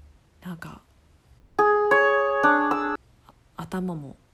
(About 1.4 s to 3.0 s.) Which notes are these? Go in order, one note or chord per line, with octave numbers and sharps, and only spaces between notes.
G#4
C#5
D4
E6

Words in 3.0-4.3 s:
頭も